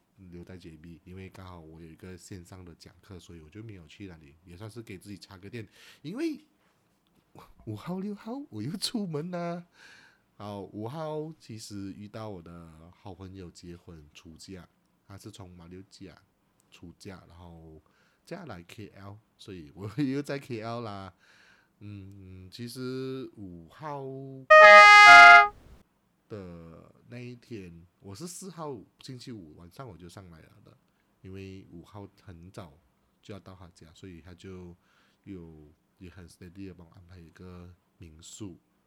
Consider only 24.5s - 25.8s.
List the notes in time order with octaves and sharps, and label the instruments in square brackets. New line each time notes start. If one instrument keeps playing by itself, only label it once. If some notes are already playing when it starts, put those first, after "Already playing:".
Already playing: [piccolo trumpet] D#5
[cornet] G#4
[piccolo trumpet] F5